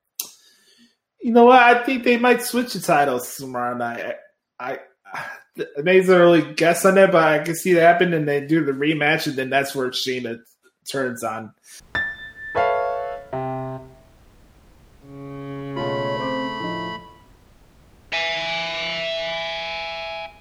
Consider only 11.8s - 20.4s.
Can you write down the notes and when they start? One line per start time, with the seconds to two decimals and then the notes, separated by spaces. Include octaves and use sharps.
11.95 A6
12.55 A4 B4 C#5 E5 F5
13.33 C3
15.06 C#3
15.76 B2 G#3 A3 F4 C#5 B5
16.19 C4 C5 C6 D6
16.60 A2 F3 D#4
18.13 E5 G#5